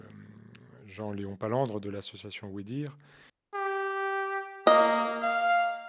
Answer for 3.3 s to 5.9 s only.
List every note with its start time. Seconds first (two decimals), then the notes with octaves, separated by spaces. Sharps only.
3.55 G4
4.67 A#3 D#5
5.22 F5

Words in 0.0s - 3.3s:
Jean-Léon Palandre de l'association Ouédir